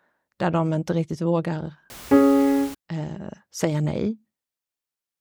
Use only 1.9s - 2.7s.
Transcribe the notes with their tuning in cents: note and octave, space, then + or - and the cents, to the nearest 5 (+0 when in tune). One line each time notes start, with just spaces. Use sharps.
C#4 +0 G#4 +0